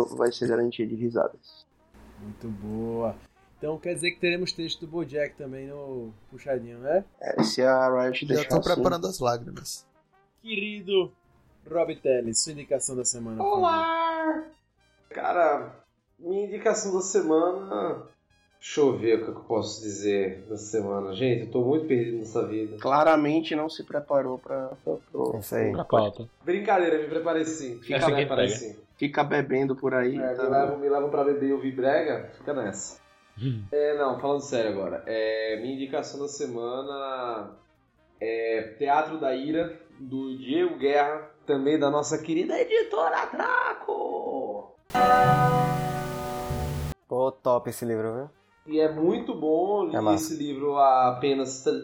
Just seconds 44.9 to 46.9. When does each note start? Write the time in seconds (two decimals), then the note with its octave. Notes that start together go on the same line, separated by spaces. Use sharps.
44.95 F#3 B3 D4 F#5
45.24 C#3 E3 G#3
46.50 D#2 D3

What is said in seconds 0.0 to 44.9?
vai ser garantia de risadas. Muito boa. Então quer dizer que teremos texto do Bojack também no puxadinho, né? É, se a Riot Já estão assim, preparando as lágrimas. Querido Rob Teles, sua indicação da semana. Olá! Cara, minha indicação da semana. Deixa eu ver o que eu posso dizer da semana. Gente, eu tô muito perdido nessa vida. claramente não se preparou pra, pra, pro- É isso aí. Pra pauta. Brincadeira, me preparei sim. Fica Essa me que preparei pega. sim. Fica bebendo por aí. É, tá? me, levam, me levam pra beber e ouvir brega, fica nessa. é, não, falando sério agora. É, minha indicação da semana é Teatro da Ira, do Diego Guerra, também da nossa querida editora Draco.